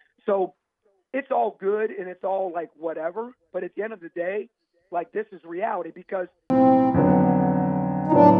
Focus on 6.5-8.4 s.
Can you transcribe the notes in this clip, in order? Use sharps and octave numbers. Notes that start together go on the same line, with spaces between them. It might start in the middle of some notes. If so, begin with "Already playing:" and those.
Already playing: B1 A2 F3 C4
F2 D3 F#3 B3
D#4
A2 F#3 B3 D4